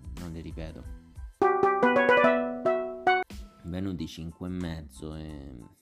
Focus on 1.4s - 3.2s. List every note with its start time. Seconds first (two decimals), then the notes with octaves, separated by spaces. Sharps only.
1.42 F#4 G4
1.63 G4
1.83 B3 B4
1.96 C#5
2.09 B4
2.17 D5
2.24 B3 E5
2.65 F#4 E5
3.07 F#4 F#5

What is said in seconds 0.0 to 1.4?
non le ripeto.